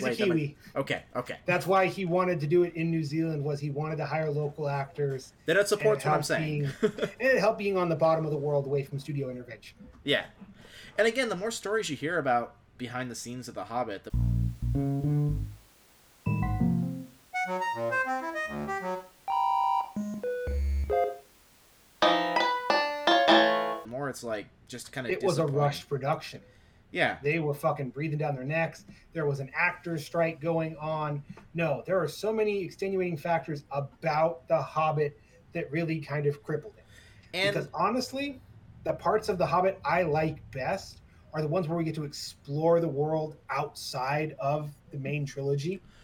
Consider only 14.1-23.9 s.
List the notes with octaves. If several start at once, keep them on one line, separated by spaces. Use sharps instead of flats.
A#1
A#1
C#3
D3
G#1
A2 D#3 G3 G#3 B5 E7
A1 G#2 F#5 C6 B6
C3 F3 A#3
C4
F#5
F#3
A#5
A#2
C5
C4
E4
D#5
D2
G4
F#3
G5 A#5 B5
G#3
B4
C#2
G#4 C5 F5
E3 F3 D#4
B4 B5
D4
F4 C#5
E3 A3 F4 C#5